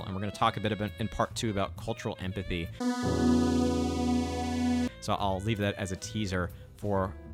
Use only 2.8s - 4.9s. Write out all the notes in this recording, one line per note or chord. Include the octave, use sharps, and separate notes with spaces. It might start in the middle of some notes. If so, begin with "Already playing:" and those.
Already playing: B3
E2 C#3 F#3 C#4
B3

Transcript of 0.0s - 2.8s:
And we're going to talk a bit about in part two about cultural empathy.